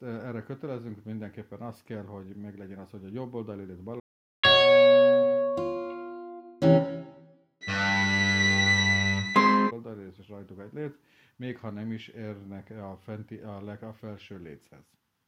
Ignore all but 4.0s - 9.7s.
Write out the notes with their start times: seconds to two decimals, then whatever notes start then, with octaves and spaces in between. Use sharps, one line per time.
4.45 B2 C#5
5.57 F4
6.62 C3 E3 C#4
7.68 G2 B6
9.36 G#3 C4 C6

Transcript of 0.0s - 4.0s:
erre kötelezünk, mindenképpen az kell, hogy meglegyen az, hogy a jobb oldali léc, bal